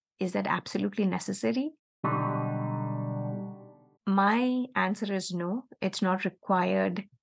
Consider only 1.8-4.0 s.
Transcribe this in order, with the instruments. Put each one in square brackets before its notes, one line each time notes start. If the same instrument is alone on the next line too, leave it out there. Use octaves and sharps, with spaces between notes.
[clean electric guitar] B2 D3 F#3 G3 D#4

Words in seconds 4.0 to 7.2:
My answer is no, it's not required